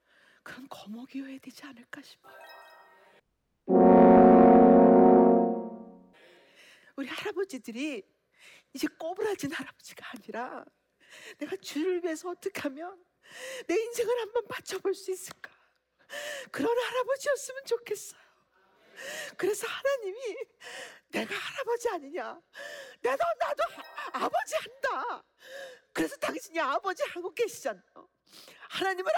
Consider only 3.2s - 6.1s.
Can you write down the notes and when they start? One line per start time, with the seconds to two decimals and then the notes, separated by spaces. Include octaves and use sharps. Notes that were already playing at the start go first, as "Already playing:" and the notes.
3.71 F#3 A3 A#3 C4 F4 F#4